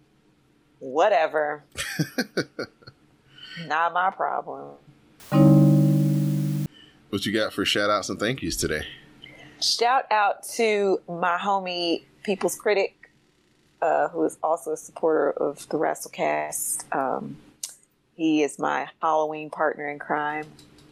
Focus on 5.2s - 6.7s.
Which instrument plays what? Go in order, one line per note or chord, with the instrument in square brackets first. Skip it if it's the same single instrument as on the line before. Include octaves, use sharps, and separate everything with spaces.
[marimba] D3 G3 C4 D#4 E4 C#5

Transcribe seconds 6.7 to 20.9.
What you got for shout outs and thank yous today? Shout out to my homie People's Critic, uh, who is also a supporter of the WrestleCast. Um, he is my Halloween partner in crime.